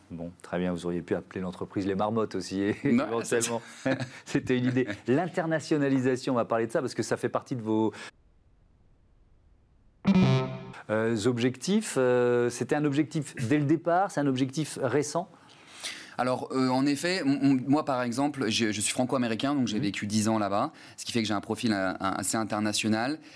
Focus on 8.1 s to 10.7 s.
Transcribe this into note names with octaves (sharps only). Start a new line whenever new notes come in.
G3
F#3
C3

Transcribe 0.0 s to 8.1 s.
Bon, très bien, vous auriez pu appeler l'entreprise les marmottes aussi, éventuellement. C'était une idée. L'internationalisation, on va parler de ça parce que ça fait partie de vos